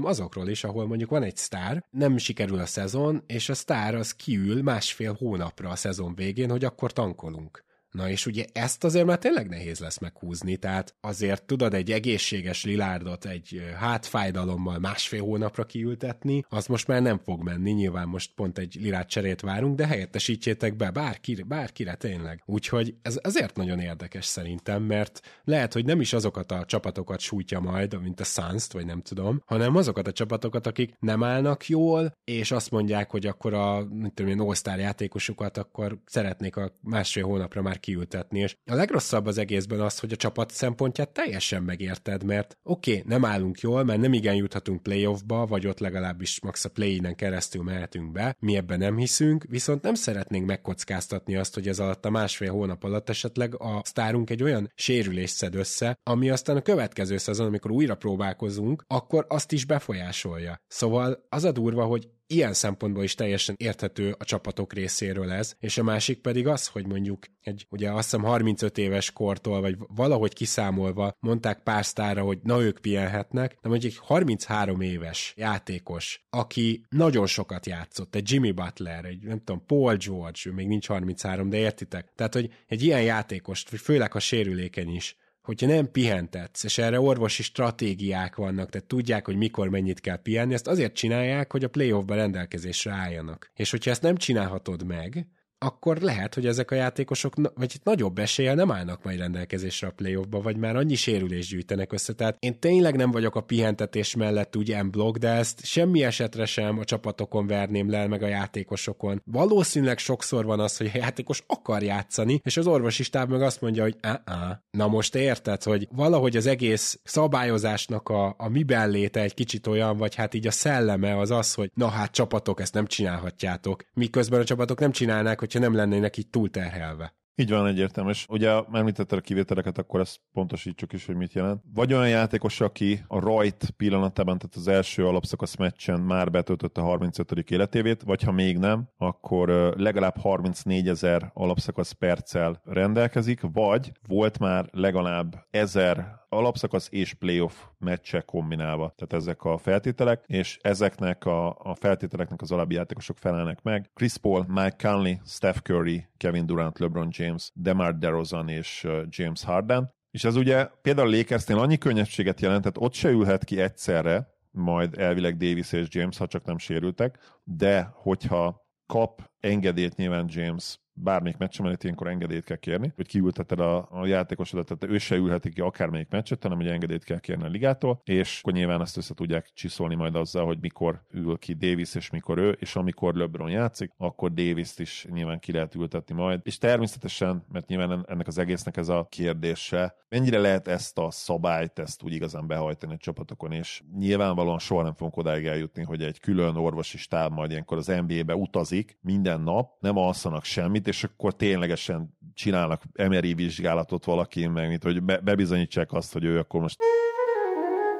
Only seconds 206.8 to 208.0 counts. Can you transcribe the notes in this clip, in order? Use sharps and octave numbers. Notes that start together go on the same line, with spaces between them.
A#4
B4
A#4
G#4
F#4
D#4
F4
F#4
G#4